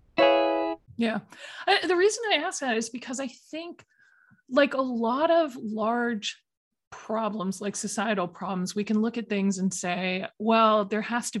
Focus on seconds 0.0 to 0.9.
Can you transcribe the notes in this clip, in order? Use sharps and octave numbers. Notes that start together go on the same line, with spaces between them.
E4 G#4 B4 C#5 F5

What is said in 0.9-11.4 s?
Yeah. I, the reason I ask that is because I think, like a lot of large problems like societal problems, we can look at things and say, well, there has to